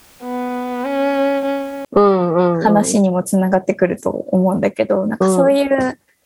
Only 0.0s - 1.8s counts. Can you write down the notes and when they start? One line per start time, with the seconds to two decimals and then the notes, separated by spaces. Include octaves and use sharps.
0.24 B3
0.84 C#4
1.45 C#4